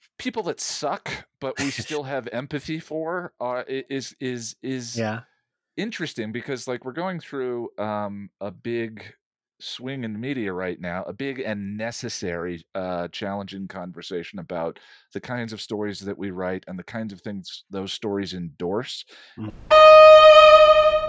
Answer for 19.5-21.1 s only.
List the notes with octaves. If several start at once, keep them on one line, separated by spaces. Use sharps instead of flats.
D#5